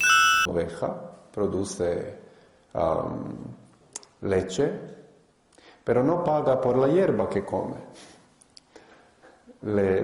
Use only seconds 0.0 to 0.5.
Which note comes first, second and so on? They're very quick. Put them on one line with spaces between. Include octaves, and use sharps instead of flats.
E7 F#6 G6 E6